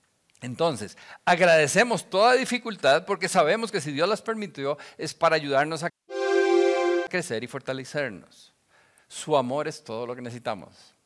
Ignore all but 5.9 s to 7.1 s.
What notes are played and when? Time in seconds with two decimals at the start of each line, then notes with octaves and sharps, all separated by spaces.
6.07 F4 G4 C5 G5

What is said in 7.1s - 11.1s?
crecer y fortalecernos. Su amor es todo lo que necesitamos.